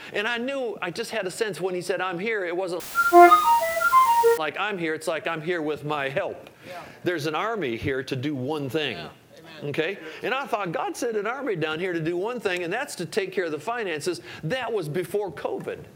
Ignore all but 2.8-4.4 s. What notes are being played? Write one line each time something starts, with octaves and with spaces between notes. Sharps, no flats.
F6
F4
D#6
A#5
E5
F6
C6
A#5
A#4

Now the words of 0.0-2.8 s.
And I knew, I just had a sense when he said, I'm here, it wasn't